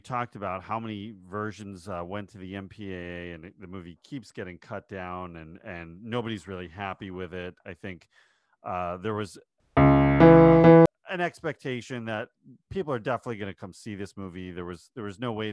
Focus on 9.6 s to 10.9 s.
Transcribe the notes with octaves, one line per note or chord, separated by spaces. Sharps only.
C#2
E3
E3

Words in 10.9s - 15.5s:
an expectation that people are definitely going to come see this movie there was there was no way